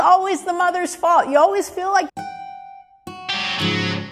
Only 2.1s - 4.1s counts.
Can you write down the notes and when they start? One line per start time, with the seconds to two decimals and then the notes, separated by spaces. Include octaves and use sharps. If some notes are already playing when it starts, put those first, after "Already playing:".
2.17 F#5 G5
3.07 F#4
3.30 F#3 G4
3.60 G#2 C#3 F3 F#3